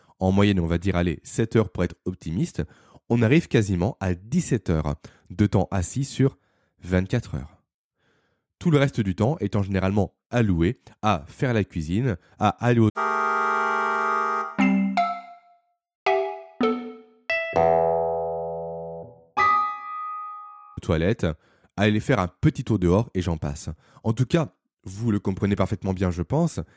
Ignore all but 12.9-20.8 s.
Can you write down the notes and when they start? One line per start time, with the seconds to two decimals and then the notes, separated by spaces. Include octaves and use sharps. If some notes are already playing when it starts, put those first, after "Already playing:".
12.97 A3 G4 G#4 A#4
14.59 G3 C4 C7 E7
14.97 F5 E6
16.06 G4 E5 F#5 G#5
16.61 B3 A4
17.30 E5
17.56 E2
19.37 G#5 D6 D#6 B6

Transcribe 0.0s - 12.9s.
en moyenne on va dire allez 7 heures pour être optimiste, on arrive quasiment à 17 heures de temps assis sur 24 heures. Tout le reste du temps étant généralement alloué à faire la cuisine, à aller aux